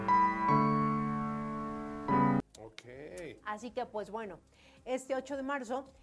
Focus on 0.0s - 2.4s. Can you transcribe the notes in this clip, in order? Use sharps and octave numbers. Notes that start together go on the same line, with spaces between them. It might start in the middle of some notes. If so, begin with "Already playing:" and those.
Already playing: A2 G3
B5
D3 A3 C#6
C#3 G3 B3 B5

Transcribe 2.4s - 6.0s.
Ok. Así que pues bueno, este 8 de marzo,